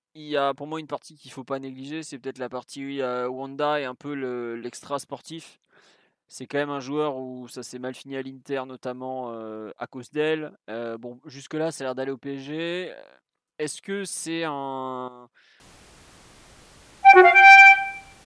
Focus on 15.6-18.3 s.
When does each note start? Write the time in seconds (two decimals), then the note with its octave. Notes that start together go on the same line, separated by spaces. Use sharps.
17.03 G5
17.13 F#4
17.24 F5
17.34 G5